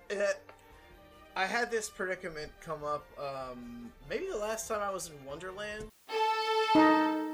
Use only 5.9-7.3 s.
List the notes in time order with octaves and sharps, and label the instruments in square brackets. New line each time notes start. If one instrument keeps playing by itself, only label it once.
[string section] A4
[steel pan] D#4